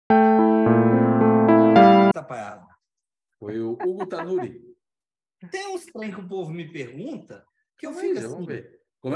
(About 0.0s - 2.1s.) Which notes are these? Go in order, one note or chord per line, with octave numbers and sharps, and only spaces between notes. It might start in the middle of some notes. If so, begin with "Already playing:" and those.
A3 G5
E4
A#2
C4
A3
E4
G3 F5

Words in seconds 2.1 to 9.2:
tapaiado? Foi o Hugo Tanuri. Tem uns trem que o povo me pergunta que eu fico assim. Vamos ver. Como